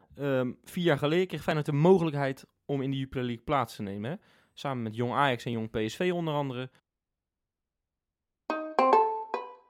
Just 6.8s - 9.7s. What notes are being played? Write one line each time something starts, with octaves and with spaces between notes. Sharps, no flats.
D#4
C4
A4
B4